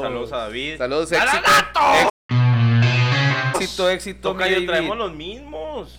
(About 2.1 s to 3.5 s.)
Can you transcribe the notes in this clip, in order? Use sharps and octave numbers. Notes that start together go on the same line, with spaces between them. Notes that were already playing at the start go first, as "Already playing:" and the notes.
B2
A#2
B2
C#3
C3